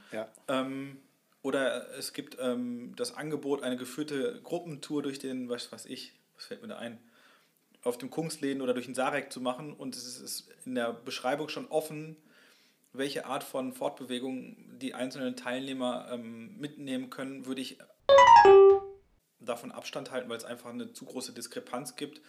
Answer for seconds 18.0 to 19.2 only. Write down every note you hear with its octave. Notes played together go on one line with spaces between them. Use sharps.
C#5
B5
A#5
G#5
G4